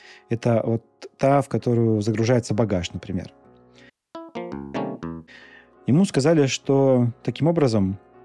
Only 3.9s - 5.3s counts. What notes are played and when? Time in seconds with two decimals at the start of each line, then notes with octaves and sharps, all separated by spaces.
4.15 E4
4.35 F3 A#3
4.52 C#2
4.74 C3 D#3 G3 A3 A#3 C#4
5.03 E2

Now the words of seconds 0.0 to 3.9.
Это вот та, в которую загружается багаж, например.